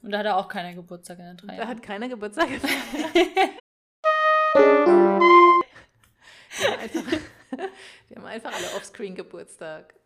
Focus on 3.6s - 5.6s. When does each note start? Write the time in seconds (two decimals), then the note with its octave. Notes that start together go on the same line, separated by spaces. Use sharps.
4.05 D#5
4.55 C#4 D4 G#4
4.86 G3 F4 D5 E5
5.20 C6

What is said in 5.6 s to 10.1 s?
haben einfach, die haben einfach alle Offscreen Geburtstag.